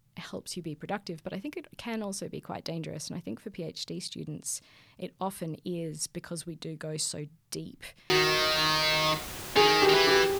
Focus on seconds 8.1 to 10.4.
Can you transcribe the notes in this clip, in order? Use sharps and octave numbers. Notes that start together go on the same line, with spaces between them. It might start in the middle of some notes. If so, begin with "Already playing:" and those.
Already playing: D#3 F#4
D#3 G#4
G4
D#3
E3
G4